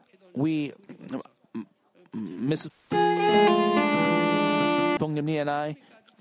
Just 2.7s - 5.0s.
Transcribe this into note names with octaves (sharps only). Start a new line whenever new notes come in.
F3 G#4
G#4
A3
G#3
F4
G#3 D4
E3
F3
G#3
F3
F3